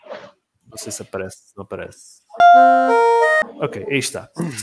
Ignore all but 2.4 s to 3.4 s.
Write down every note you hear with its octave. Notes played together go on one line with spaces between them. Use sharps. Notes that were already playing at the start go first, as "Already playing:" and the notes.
Already playing: F5
C4
A#4
D#5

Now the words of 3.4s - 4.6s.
Ok, aí está.